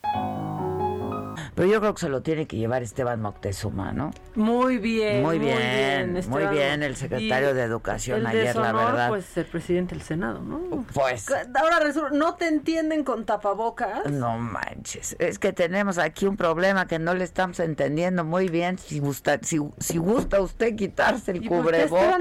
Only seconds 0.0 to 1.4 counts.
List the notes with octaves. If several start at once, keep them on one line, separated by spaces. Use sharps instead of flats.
G#5
G#1 F#5
D#3
F#2
G#3 G#5
G#1
D#6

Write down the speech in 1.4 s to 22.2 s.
pero yo creo que se lo tiene que llevar Esteban Moctezuma, ¿no? Muy bien. Muy bien, muy bien, el secretario de Educación ayer, la verdad. Pues el presidente del Senado, ¿no? Pues. Ahora no te entienden con tapabocas. No manches, es que tenemos aquí un problema que no le estamos entendiendo muy bien. Si gusta, si, si gusta usted quitarse el cubrebocas.